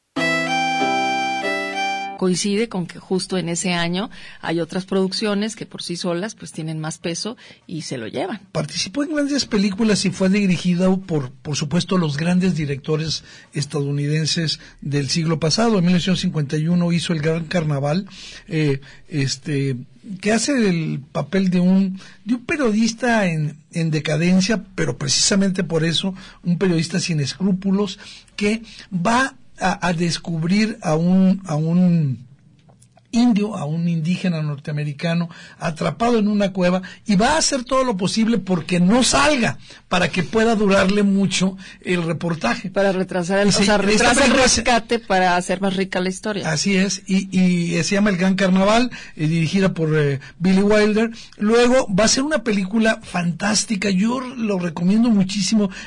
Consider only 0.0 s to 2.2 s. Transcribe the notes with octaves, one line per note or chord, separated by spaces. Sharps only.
E3 C4 E4 E5
G5
C3 G3 E4 G4
G3 D4 G4 E5
G5